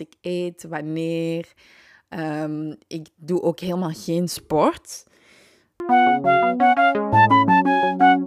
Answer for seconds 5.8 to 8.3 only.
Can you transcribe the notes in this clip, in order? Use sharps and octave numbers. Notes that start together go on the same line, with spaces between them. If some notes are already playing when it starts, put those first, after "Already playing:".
Already playing: F4
B3 F#5
C#3
F#3 F5
B3
C#4 F#5
C#4 F5
G#3
A2 A5
C#4 B5
F#3 A5
C#4 G#5
F#3
C#4 F#5